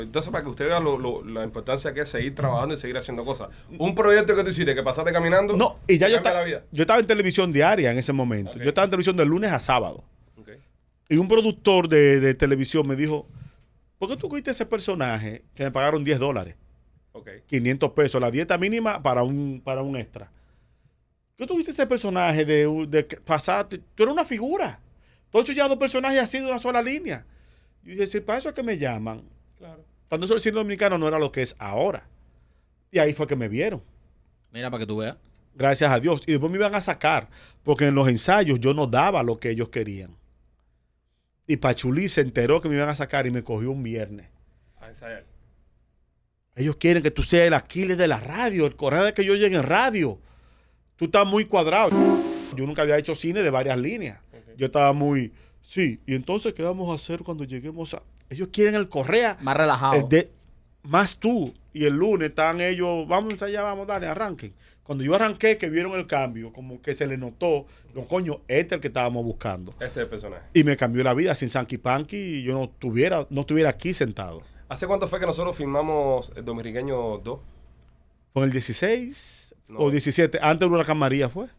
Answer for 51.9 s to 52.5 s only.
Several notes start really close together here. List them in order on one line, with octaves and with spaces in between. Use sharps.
G3 E4 C#4 F4